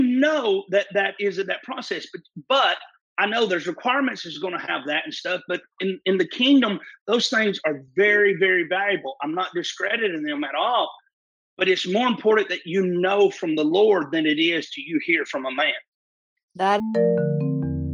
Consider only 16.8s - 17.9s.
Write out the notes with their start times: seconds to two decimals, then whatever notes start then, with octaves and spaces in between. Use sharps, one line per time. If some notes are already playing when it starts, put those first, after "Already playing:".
Already playing: A3
16.95 F3 A#4 D5
17.18 D3
17.41 C4
17.63 E2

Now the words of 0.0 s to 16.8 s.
know that that is that process. But but I know there's requirements is going to have that and stuff. But in in the kingdom, those things are very very valuable. I'm not discrediting them at all. But it's more important that you know from the Lord than it is to you hear from a man. That